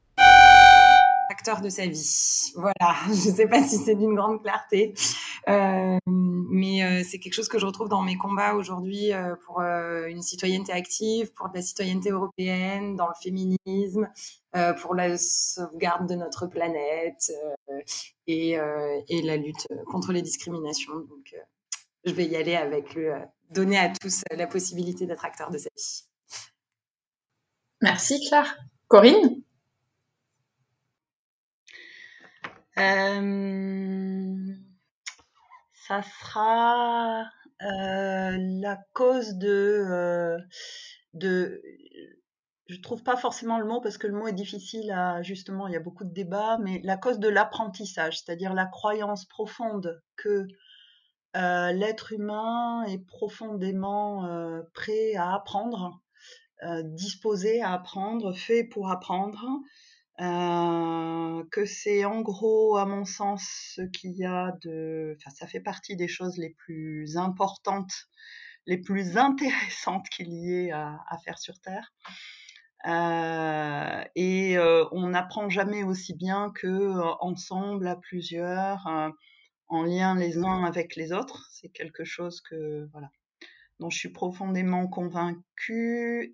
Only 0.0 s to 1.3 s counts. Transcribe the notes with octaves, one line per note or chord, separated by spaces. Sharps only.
F#5 G5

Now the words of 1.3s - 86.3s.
acteur de sa vie. Voilà, je ne sais pas si c'est d'une grande clarté, mais euh, c'est quelque chose que je retrouve dans mes combats aujourd'hui euh, pour euh, une citoyenneté active, pour de la citoyenneté européenne, dans le féminisme, euh, pour la sauvegarde de notre planète et, et, la lutte contre les discriminations. Donc je vais y aller avec le euh, donner à tous la possibilité d'être acteur de sa vie. Merci Claire. Corinne? Euh, Ça sera la cause de, de je trouve pas forcément le mot parce que le mot est difficile à justement il y a beaucoup de débats mais la cause de l'apprentissage c'est-à-dire la croyance profonde que euh, l'être humain est profondément euh, prêt à apprendre disposé à apprendre, fait pour apprendre, c'est en gros, à mon sens, ce qu'il y a de, enfin, ça fait partie des choses les plus importantes, les plus intéressantes qu'il y ait à, à faire sur Terre. Euh, et euh, on n'apprend jamais aussi bien que euh, ensemble, à plusieurs, en lien les uns avec les autres. C'est quelque chose que voilà, dont je suis profondément convaincue.